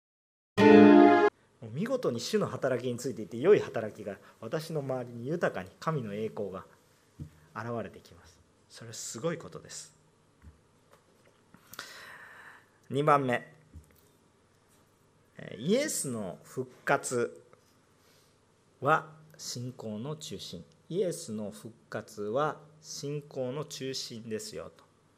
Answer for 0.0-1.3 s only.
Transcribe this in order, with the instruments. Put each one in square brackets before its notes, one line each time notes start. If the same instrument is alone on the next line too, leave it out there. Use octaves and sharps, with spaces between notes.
[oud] G#3 D4 A4 [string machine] F4 G#4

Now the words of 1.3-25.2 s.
もう見事に主の働きについていて良い働きが私の周りに豊かに神の栄光が現れてきます。それはすごいことです。2番目 イエスの復活は信仰の中心イエスの復活は信仰の中心ですよ